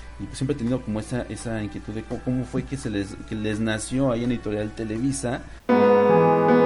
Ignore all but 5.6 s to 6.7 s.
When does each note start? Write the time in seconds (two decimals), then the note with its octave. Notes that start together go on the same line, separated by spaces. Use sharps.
5.69 G#2 B3
6.09 E3 G#3
6.48 B3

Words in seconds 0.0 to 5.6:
y pues siempre he tenido como esa, esa inquietud de cómo, cómo fue que se les, que les nació ahí en Editorial Televisa,